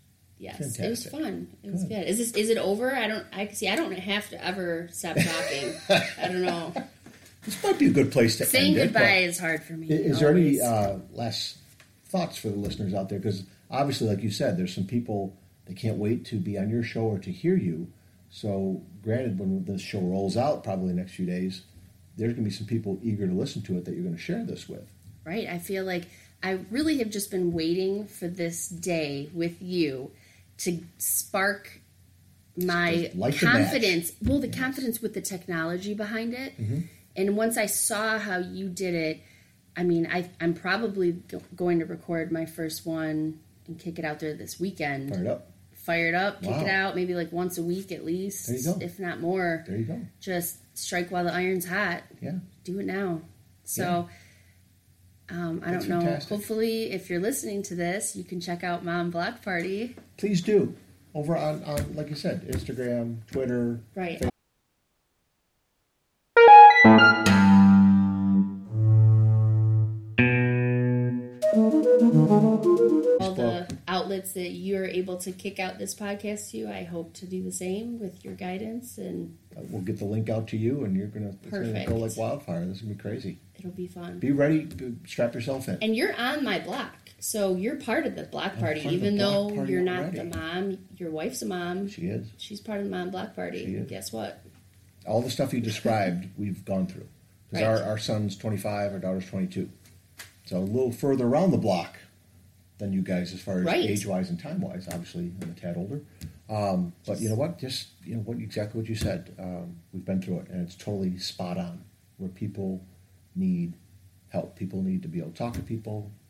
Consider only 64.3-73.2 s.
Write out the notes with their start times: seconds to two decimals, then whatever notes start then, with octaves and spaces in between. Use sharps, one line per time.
66.37 A#4
66.48 G#5
66.70 B6
66.85 A2
66.98 F6
67.26 G2
68.67 A2
70.19 B2
71.43 D#5
71.55 A3
71.72 D#4
71.84 B4
72.00 A#3
72.12 D#3
72.28 G#3
72.41 A3
72.64 F4
72.78 A#4
72.90 D#4
73.04 B4